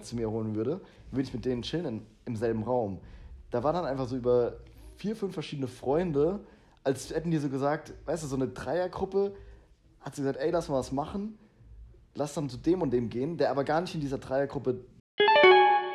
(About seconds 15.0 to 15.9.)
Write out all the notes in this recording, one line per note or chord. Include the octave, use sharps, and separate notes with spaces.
G#4
A5
D5
F#4
G#5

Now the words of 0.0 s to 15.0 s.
zu mir holen würde würde ich mit denen chillen in, im selben Raum da war dann einfach so über vier fünf verschiedene Freunde als hätten die so gesagt weißt du so eine Dreiergruppe hat sie gesagt ey lass mal was machen lass dann zu dem und dem gehen, der aber gar nicht in dieser Dreiergruppe